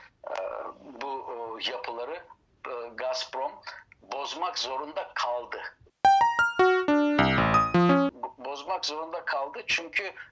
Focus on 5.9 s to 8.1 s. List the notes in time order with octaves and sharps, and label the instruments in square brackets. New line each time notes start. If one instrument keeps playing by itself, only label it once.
[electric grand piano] G5
A#5
F6
F#4
D4
C2
A1
D#6
F3
C#4